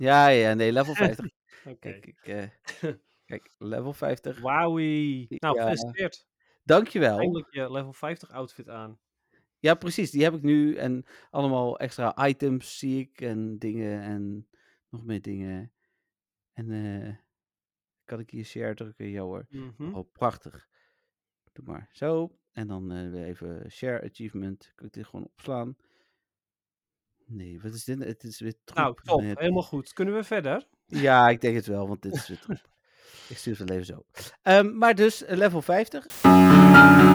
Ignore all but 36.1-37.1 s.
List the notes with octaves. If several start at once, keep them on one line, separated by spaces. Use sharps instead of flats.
F#2
D3 F#3
F#2 F6
F#3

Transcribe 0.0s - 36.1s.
Ja, ja, nee, level 50. Oké. kijk, level 50. Wauwie. Nou, Ja. gefeliciteerd. Dankjewel. Eindelijk je level 50 outfit aan. Ja, precies. Die heb ik nu. En allemaal extra items zie ik. En dingen. En nog meer dingen. En eh kan ik hier share drukken? Ja hoor. Mhm. Oh, prachtig. Doe maar zo. En dan eh, weer even share achievement. Kan ik dit gewoon opslaan? Nee, wat is dit? Het is weer troep. Nou, top. Helemaal goed. Kunnen we verder? Ja, ik denk het wel, want dit is weer troep. Ik stuur het wel even zo. Ehm, maar dus eh, level 50.